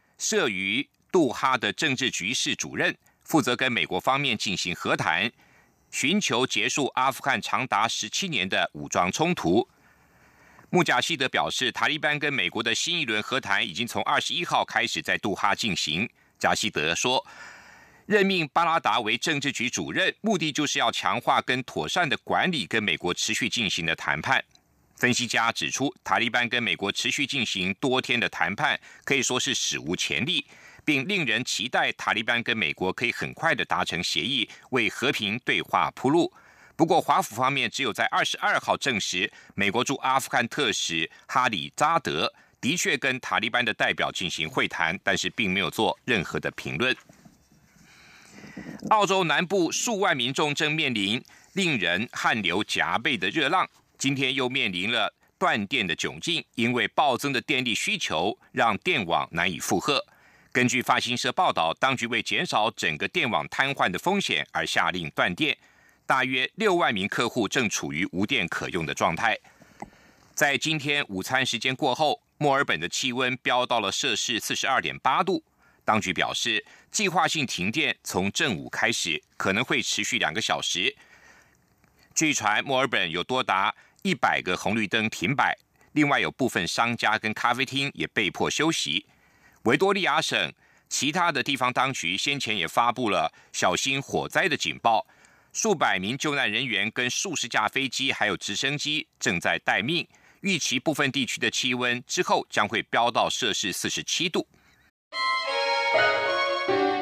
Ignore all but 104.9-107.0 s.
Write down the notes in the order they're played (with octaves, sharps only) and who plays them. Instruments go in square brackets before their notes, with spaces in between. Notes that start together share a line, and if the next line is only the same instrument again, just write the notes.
[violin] E5 C6
[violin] A#4 G#5 [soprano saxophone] C#5
[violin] G#4 A#4 [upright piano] D#5 F5 F#6
[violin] F4 C#6
[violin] D4 F#4 [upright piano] G4